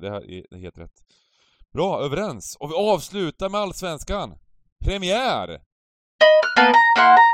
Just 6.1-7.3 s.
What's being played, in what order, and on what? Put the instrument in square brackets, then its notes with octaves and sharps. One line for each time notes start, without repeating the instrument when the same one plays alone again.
[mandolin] D#5 B5
F6 F#6
A#3 B3 B4 A5
A#5
A#3 E4 F#5 C6
A#5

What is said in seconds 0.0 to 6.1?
Det här är helt rätt. Bra, överens! Och vi avslutar med Allsvenskan! Premiär!